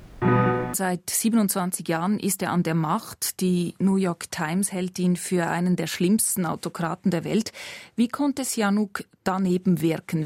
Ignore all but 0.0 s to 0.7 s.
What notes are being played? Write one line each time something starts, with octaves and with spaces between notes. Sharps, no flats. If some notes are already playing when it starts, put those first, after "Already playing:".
B2 G3 B3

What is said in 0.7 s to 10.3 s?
Seit 27 Jahren ist er an der Macht. Die New York Times hält ihn für einen der schlimmsten Autokraten der Welt. Wie konnte Sihanouk daneben wirken?